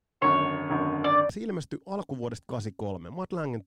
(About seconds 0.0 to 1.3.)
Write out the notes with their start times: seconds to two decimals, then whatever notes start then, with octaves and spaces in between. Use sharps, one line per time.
0.21 G#1 F#2 D3 C#5
0.69 G#1 F#2 D3
1.04 D5